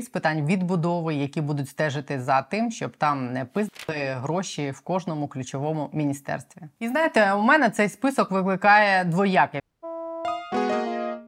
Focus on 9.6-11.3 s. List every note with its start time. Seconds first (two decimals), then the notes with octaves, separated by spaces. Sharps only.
9.83 E4
10.25 F5 D#6
10.52 G#3 B3 F#4 G#4
10.69 A#3 G#4 D#5
10.86 F4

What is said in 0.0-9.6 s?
з питань відбудови, які будуть стежити за тим, щоб там не пиздили гроші в кожному ключовому міністерстві. І знаєте, у мене цей список викликає двояке